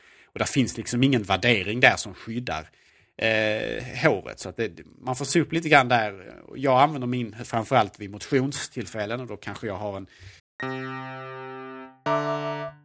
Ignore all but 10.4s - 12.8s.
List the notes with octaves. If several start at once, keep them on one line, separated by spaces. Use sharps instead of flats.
C3 A#6
D3 E5 A#5 D6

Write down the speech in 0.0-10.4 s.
Och där finns liksom ingen värdering där som skyddar eh, håret. Så att det, man får se upp lite grann där. Jag använder min framförallt vid motionstillfällen och då kanske jag har en,